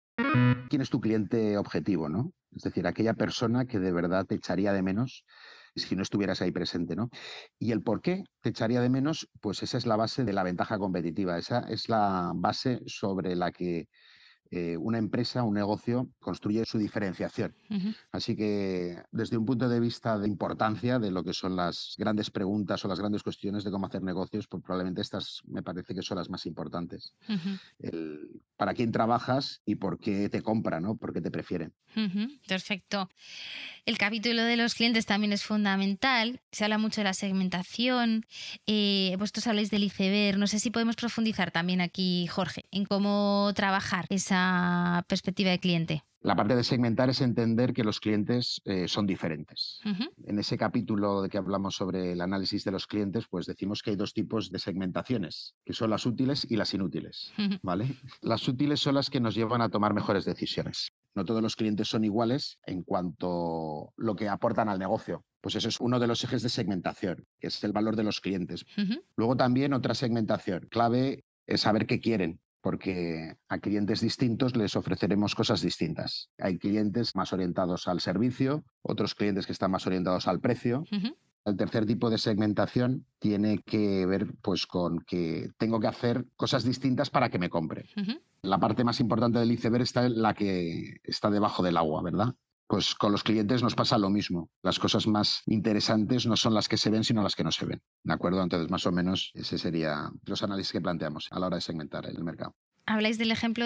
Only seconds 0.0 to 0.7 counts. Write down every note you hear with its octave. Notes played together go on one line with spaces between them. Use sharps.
A#3
C#4
D#4
B2